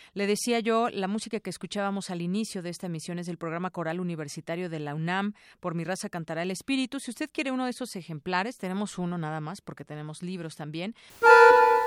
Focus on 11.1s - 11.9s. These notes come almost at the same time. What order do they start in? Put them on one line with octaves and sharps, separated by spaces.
A#4 A5 B4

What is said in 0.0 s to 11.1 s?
le decía yo, la música que escuchábamos al inicio de esta emisión es del programa coral universitario de la UNAM, Por mi raza cantará el espíritu. Si usted quiere uno de esos ejemplares, tenemos uno nada más, porque tenemos libros también,